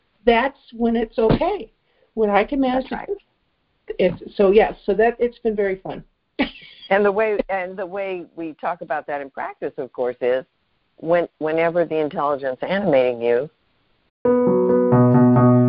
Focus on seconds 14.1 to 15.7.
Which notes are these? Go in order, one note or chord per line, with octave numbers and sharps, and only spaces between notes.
B3
F#3
B3
B2
B2
B2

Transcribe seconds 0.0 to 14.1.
that's when it's okay. When I can manage That's right. It, it's so yes. So that it's been very fun. and the way and the way we talk about that in practice, of course, is when whenever the intelligence animating you